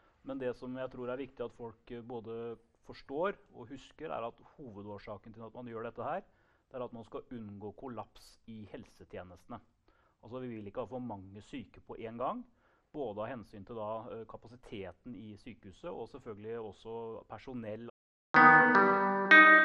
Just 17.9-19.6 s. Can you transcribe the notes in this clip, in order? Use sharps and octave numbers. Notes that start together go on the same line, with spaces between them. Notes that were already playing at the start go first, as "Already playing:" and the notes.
D#3 B3
G3
D#4